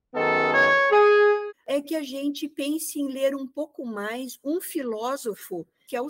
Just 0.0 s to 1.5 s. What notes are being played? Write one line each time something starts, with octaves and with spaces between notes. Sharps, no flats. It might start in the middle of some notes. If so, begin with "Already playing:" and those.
F#2 D#3 G#3 B3 A4
C#5
G#4